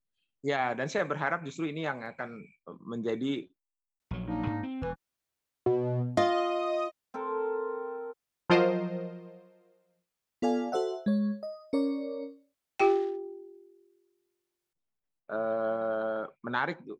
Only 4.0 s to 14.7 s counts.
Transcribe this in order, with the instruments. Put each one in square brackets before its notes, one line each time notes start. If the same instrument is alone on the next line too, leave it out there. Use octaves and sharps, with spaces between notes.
[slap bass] A#1 F#3
[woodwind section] A#3 D4 D#4
[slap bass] G#2
C4
[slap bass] E1 E2 [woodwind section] E3
[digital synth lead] B2
[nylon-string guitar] F4 [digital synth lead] D#5
[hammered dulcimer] C4 A4 A#4
[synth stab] F3 F#3 F4 A#4 C5 D#5
[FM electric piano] B3 F4 A4 D5 F5 G#5
F#4 A4 C5 E5 F#5
G#3 C#5
D#5
C#4 A#4 C#5 D5
[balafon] F4 G4 G5